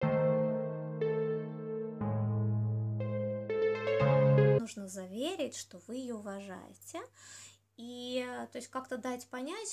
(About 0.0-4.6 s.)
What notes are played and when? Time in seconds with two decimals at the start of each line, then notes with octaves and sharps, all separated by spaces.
0.01 D#3 A3 C5
1.01 A4
2.01 A2 G#3
3.00 C5
3.50 A4
3.62 A4
3.75 C5
3.87 C#5
4.00 C#3 G#3 C5
4.38 G#4